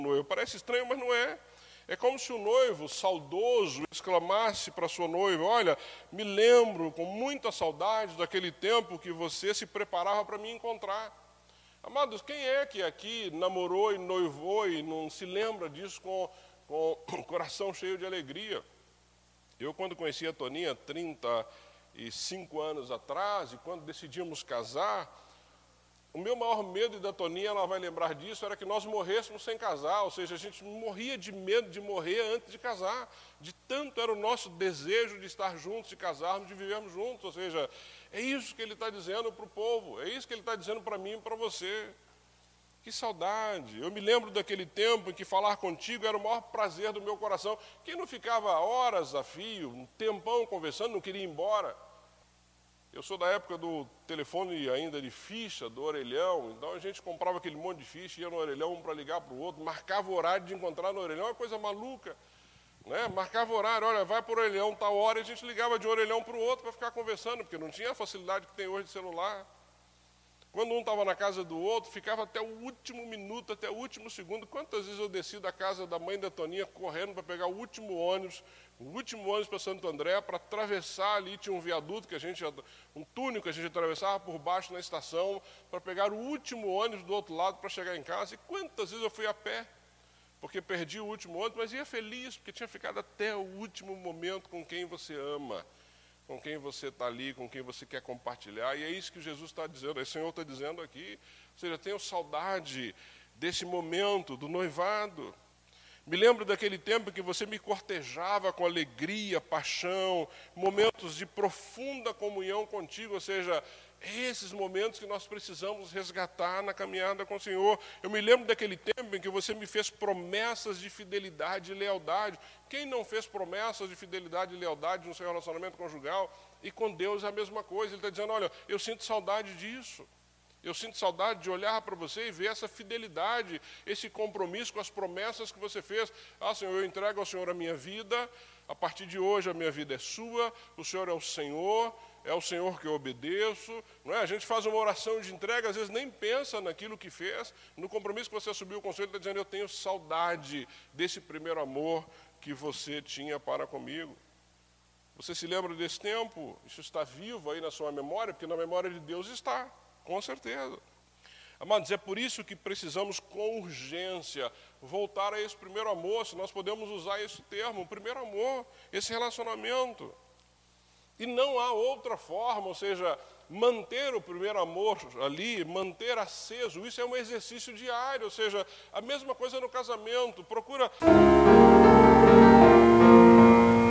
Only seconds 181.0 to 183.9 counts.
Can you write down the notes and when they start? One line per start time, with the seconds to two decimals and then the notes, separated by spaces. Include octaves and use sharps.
181.02 E4
181.07 C#2 F4
181.45 C#3 G3 A#3 G4
181.84 C#2 A4
182.03 G4
182.23 C#3 G3 A#3 A4
182.42 G4
182.61 A#2 F4
183.00 F3 A#3
183.38 A#2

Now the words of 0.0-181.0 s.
noiva, parece estranho, mas não é, é como se o noivo, saudoso, exclamasse para sua noiva: Olha, me lembro com muita saudade daquele tempo que você se preparava para me encontrar. Amados, quem é que aqui namorou e noivou e não se lembra disso com, com o coração cheio de alegria? Eu, quando conheci a Toninha, 35 anos atrás, e quando decidimos casar, o meu maior medo, e da Toninha ela vai lembrar disso, era que nós morrêssemos sem casar, ou seja, a gente morria de medo de morrer antes de casar, de tanto era o nosso desejo de estar juntos, de casarmos, de vivermos juntos, ou seja, é isso que ele está dizendo para o povo, é isso que ele está dizendo para mim e para você. Que saudade! Eu me lembro daquele tempo em que falar contigo era o maior prazer do meu coração. Quem não ficava horas a fio, um tempão conversando, não queria ir embora. Eu sou da época do telefone ainda de ficha, do orelhão, então a gente comprava aquele monte de ficha, ia no orelhão um para ligar para o outro, marcava o horário de encontrar no orelhão, é uma coisa maluca. Né? Marcava horário, olha, vai para o orelhão tal hora, e a gente ligava de um orelhão para o outro para ficar conversando, porque não tinha a facilidade que tem hoje de celular. Quando um estava na casa do outro, ficava até o último minuto, até o último segundo. Quantas vezes eu desci da casa da mãe da Toninha correndo para pegar o último ônibus, o último ônibus para Santo André, para atravessar ali, tinha um viaduto que a gente, um túnel que a gente atravessava por baixo na estação, para pegar o último ônibus do outro lado para chegar em casa. E quantas vezes eu fui a pé, porque perdi o último ônibus, mas ia feliz, porque tinha ficado até o último momento com quem você ama com quem você está ali, com quem você quer compartilhar. E é isso que Jesus está dizendo, o Senhor está dizendo aqui. Ou seja, tenho saudade desse momento do noivado. Me lembro daquele tempo que você me cortejava com alegria, paixão, momentos de profunda comunhão contigo, ou seja, esses momentos que nós precisamos resgatar na caminhada com o Senhor. Eu me lembro daquele tempo em que você me fez promessas de fidelidade e lealdade. Quem não fez promessas de fidelidade e lealdade no seu relacionamento conjugal? E com Deus é a mesma coisa. Ele está dizendo: olha, eu sinto saudade disso. Eu sinto saudade de olhar para você e ver essa fidelidade, esse compromisso com as promessas que você fez. Ah, Senhor, eu entrego ao Senhor a minha vida, a partir de hoje a minha vida é sua, o Senhor é o Senhor, é o Senhor que eu obedeço. Não é? A gente faz uma oração de entrega, às vezes nem pensa naquilo que fez. No compromisso que você assumiu com o Senhor, está dizendo: Eu tenho saudade desse primeiro amor que você tinha para comigo. Você se lembra desse tempo? Isso está vivo aí na sua memória? Porque na memória de Deus está, com certeza. Amados, é por isso que precisamos com urgência voltar a esse primeiro amor, se nós podemos usar esse termo, o primeiro amor, esse relacionamento. E não há outra forma, ou seja, manter o primeiro amor ali, manter aceso, isso é um exercício diário, ou seja, a mesma coisa no casamento. Procura,